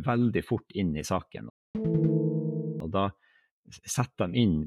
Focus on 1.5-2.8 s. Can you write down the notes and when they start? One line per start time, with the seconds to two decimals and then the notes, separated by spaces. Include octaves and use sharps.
1.75 A3
1.85 E3
1.94 D#3
2.04 A3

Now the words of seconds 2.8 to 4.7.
Og da setter de inn